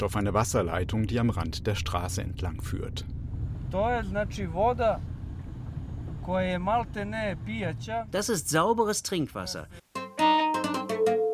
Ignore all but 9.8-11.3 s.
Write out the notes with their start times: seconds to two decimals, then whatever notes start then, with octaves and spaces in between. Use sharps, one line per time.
9.95 C4
10.18 D4 D#4
10.54 C4
10.64 D4
10.74 C4
10.89 A3
11.06 A#3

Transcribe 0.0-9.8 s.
auf eine Wasserleitung, die am Rand der Straße entlang führt. Das ist sauberes Trinkwasser,